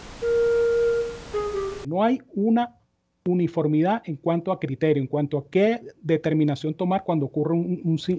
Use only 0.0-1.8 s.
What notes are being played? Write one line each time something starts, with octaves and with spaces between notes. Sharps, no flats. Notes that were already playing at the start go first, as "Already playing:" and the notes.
A#4
G#4
G4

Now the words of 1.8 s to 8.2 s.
No hay una uniformidad en cuanto a criterio, en cuanto a qué determinación tomar cuando ocurre un,